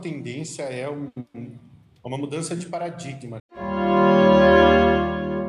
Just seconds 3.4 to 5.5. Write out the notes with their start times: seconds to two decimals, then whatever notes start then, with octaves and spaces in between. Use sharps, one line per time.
3.59 D#2 G3 F4 C#5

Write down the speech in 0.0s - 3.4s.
tendência, é um, uma mudança de paradigma,